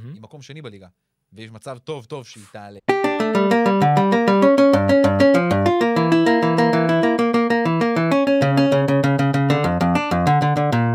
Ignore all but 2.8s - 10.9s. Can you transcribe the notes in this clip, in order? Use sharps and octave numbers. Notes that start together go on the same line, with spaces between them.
G4
D4
A3
G3
A#3
G3
D3
G3
A#3
G3
C#4
C#4
G2
C#4
G2
C#4
F3
G2
F4
A#3
E3
E4
A#3
E3
A#3
E3
E4
A#3
A#3
A#3
A#3
E3
A#3
E3
C#4
C#4
C#3
C#4
C#3
C#3
C#3
C#3
C#3
D3
F2
F2
D4
F2
D3
D3
D3
A#2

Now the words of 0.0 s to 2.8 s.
היא מקום שני בליגה. ויש מצב טוב טוב שהיא תעלה.